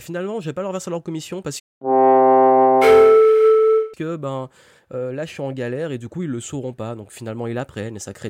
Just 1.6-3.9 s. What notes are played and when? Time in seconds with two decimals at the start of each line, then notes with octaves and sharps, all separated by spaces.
1.84 C3
2.82 A4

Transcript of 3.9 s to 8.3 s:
que ben euh, là je suis en galère et du coup ils le sauront pas donc finalement ils apprennent et ça crée